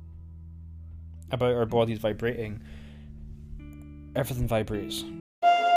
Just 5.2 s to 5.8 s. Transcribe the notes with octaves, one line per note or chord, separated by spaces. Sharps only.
F5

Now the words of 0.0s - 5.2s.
about our bodies vibrating, everything vibrates.